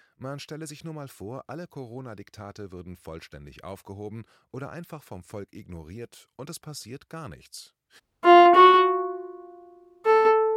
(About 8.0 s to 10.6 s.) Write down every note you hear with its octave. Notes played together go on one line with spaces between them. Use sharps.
F4
F#4
A4